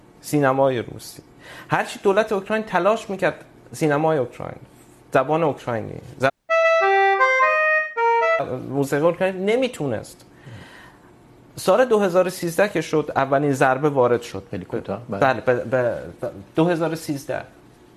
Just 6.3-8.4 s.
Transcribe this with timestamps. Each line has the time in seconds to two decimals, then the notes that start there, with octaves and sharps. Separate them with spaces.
6.50 E5
6.64 E5
6.81 G4
7.20 C5
7.42 D#5
7.97 A#4
8.22 E5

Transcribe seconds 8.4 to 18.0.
موسیقی اوکراینی نمیتونست. سال 2013 که شد اولین ضربه وارد شد خیلی کوتاه؟ بله. به 2013